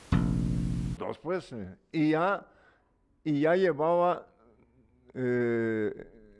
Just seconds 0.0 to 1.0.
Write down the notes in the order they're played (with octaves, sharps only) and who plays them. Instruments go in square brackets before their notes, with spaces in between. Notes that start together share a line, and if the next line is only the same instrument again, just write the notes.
[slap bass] F1 A#1